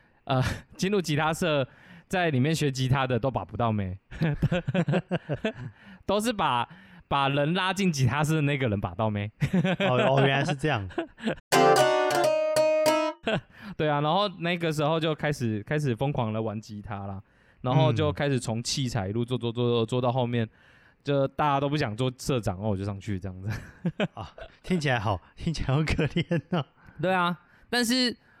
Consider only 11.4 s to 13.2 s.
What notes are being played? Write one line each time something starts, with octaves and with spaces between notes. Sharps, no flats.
D3 F3 C4 G4
D4 D#4 F#4 G4
D3 F4
D#4
D#4
D#4 E4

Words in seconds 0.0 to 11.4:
呃，进入吉他社在里面学吉他的都把不到妹，都是把把人拉进吉他室的那个人把到妹。哦哦，原来是这样。